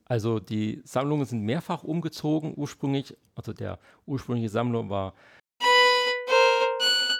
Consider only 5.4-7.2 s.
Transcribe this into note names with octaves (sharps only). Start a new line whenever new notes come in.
B4 B5
A#4 C5
F#6